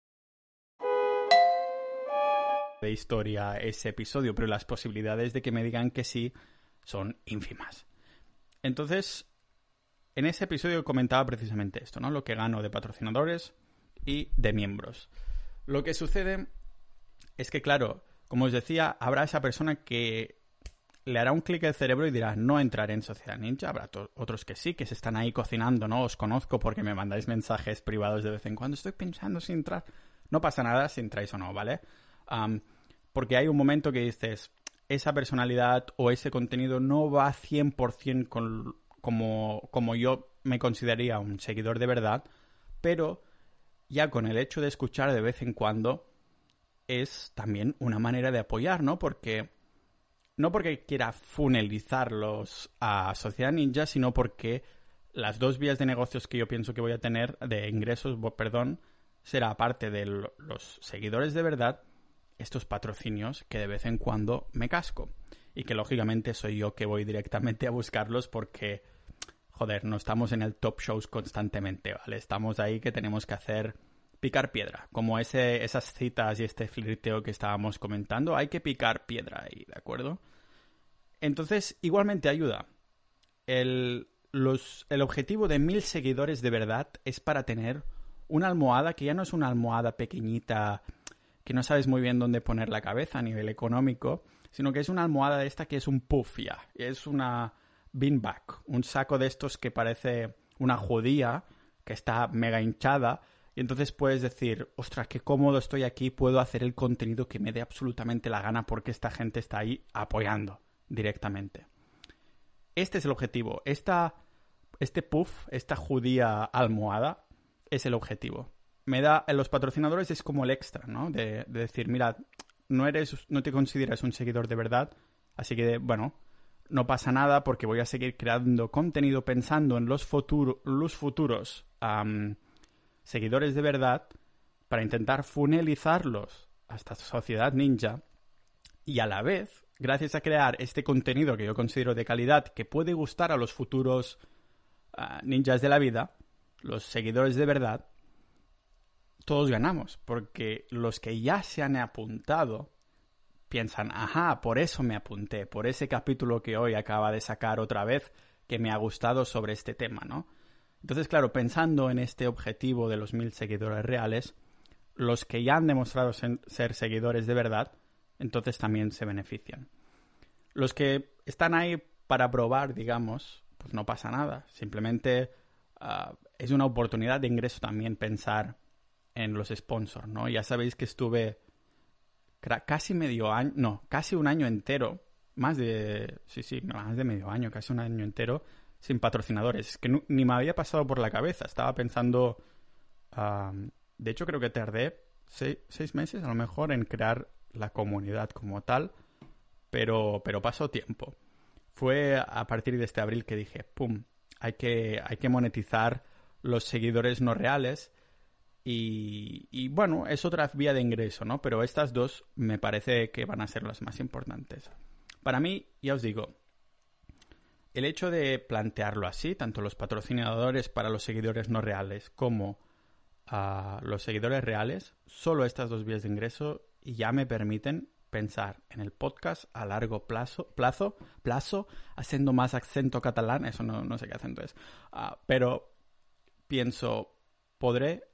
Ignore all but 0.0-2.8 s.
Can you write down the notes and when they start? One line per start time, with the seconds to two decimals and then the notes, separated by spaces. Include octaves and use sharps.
0.82 G#4 B4
1.31 C5 F5
2.09 D5 G#5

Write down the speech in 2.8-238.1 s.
de historia ese episodio, pero las posibilidades de que me digan que sí son ínfimas. Entonces, en ese episodio comentaba precisamente esto, ¿no? Lo que gano de patrocinadores y de miembros. Lo que sucede es que, claro, como os decía, habrá esa persona que le hará un clic al cerebro y dirá, no entraré en Sociedad Ninja. Habrá otros que sí, que se están ahí cocinando, ¿no? Os conozco porque me mandáis mensajes privados de vez en cuando. Estoy pensando si entrar. No pasa nada si entráis o no, ¿vale? porque hay un momento que dices, esa personalidad o ese contenido no va 100% con, como, como yo me consideraría un seguidor de verdad, pero ya con el hecho de escuchar de vez en cuando, es también una manera de apoyar, ¿no? Porque no porque quiera funelizarlos a Sociedad Ninja, sino porque las dos vías de negocios que yo pienso que voy a tener de ingresos, perdón, será aparte de los seguidores de verdad, estos patrocinios que de vez en cuando me casco. Y que lógicamente soy yo que voy directamente a buscarlos porque, joder, no estamos en el top shows constantemente, ¿vale? Estamos ahí que tenemos que hacer picar piedra, como ese, esas citas y este flirteo que estábamos comentando, hay que picar piedra ahí, ¿de acuerdo? Entonces, igualmente ayuda. El, los, el objetivo de mil seguidores de verdad es para tener una almohada que ya no es una almohada pequeñita que no sabes muy bien dónde poner la cabeza a nivel económico, sino que es una almohada de esta que es un puff ya, es una beanbag, un saco de estos que parece una judía que está mega hinchada y entonces puedes decir, ostras, qué cómodo estoy aquí, puedo hacer el contenido que me dé absolutamente la gana porque esta gente está ahí apoyando directamente. Este es el objetivo. Esta, este puff, esta judía almohada, es el objetivo. Me da, los patrocinadores es como el extra, ¿no? De, decir, mira, no eres, no te consideras un seguidor de verdad, así que, bueno, no pasa nada porque voy a seguir creando contenido pensando en los, los futuros seguidores de verdad para intentar funelizarlos hasta sociedad ninja y a la vez, gracias a crear este contenido que yo considero de calidad que puede gustar a los futuros ah, ninjas de la vida, los seguidores de verdad, todos ganamos, porque los que ya se han apuntado piensan, ajá, por eso me apunté, por ese capítulo que hoy acaba de sacar otra vez que me ha gustado sobre este tema, ¿no? Entonces, claro, pensando en este objetivo de los mil seguidores reales, los que ya han demostrado ser seguidores de verdad, entonces también se benefician. Los que están ahí para probar, digamos, pues no pasa nada. Simplemente ah, es una oportunidad de ingreso también pensar en los sponsors, ¿no? Ya sabéis que estuve casi medio año, no, casi un año entero, más de, sí, sí, más de medio año, casi un año entero sin patrocinadores, que ni me había pasado por la cabeza, estaba pensando, de hecho creo que tardé seis, meses a lo mejor en crear la comunidad como tal, pero, pero pasó tiempo. Fue a partir de este abril que dije, ¡pum! Hay que, hay que monetizar los seguidores no reales y, bueno, es otra vía de ingreso, ¿no? Pero estas dos me parece que van a ser las más importantes. Para mí, ya os digo, el hecho de plantearlo así, tanto los patrocinadores para los seguidores no reales como a los seguidores reales, solo estas dos vías de ingreso ya me permiten pensar en el podcast a largo plazo, plazo, plazo, haciendo más acento catalán, eso no, no sé qué acento es, ah, pero pienso, podré